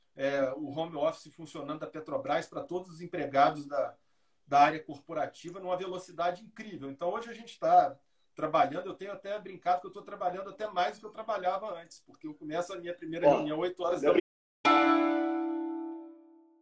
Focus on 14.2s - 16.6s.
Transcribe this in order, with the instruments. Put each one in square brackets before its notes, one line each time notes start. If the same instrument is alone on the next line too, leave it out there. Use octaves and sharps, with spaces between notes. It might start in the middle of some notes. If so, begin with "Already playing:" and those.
[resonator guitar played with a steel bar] D4 E4 F5 F#5